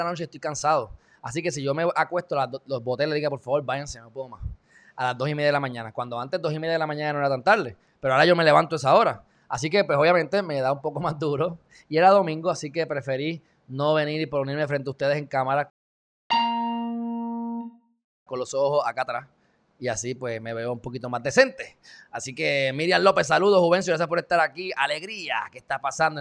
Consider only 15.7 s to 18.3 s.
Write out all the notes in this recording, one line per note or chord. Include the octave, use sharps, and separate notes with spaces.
A#3 A#5